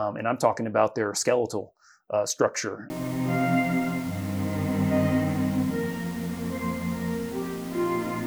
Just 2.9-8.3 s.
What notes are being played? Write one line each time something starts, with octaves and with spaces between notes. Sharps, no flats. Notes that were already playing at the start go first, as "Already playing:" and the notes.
Already playing: C3 F3 C4 D#4
F5
G2 D#3 C4
D#5
F2 F3 A#3 A#4
C5
A#4
A#2 F3 C4 D#4 G4
F4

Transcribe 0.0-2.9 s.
Um, and I'm talking about their skeletal uh, structure.